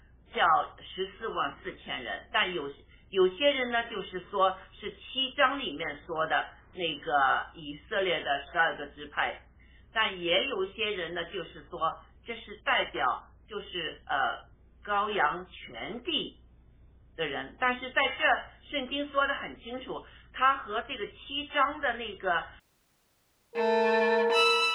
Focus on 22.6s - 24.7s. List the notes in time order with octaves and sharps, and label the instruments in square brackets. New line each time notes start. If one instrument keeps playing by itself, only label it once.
[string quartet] A3 [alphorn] A#4
[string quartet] B5 E6